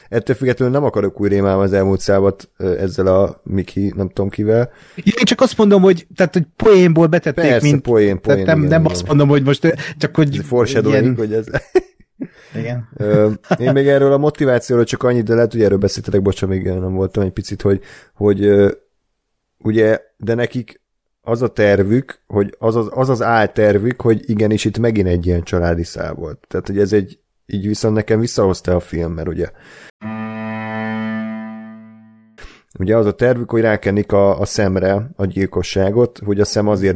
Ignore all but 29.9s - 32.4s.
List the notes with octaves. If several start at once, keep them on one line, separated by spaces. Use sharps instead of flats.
A2 A3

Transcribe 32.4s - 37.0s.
ugye az a tervük, hogy rákenik a, a szemre a gyilkosságot, hogy a szem azért